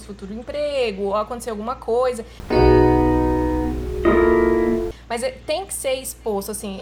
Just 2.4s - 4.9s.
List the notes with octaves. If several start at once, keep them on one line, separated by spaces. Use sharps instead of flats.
B1 B3 D#4 F#4 G#4
A#3 E4 F4 A4 D#5